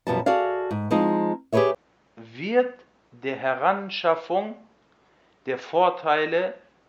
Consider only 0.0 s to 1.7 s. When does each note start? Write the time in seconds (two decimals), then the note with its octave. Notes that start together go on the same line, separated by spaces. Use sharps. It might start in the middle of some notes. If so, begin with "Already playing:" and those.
0.07 F#2 B2 F3 G3 B3 A5
0.26 F#4 G#4 A4 D5 F5
0.71 G#2
0.91 F3 G#3 C4 D#4
1.52 G4 G#4 A#4 B4 C#5 E5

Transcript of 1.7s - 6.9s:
wird der Heranschaffung der Vorteile